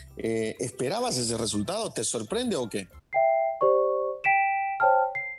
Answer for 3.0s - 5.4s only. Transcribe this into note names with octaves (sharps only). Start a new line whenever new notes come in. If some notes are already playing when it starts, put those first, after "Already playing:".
E5 G5 C7
G4 C5 D5 C#6
G5 B6 D7 E7
C5 C#5 G5 A5 F6
C7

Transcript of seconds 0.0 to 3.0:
Eh, ¿Esperabas ese resultado? ¿Te sorprende o qué?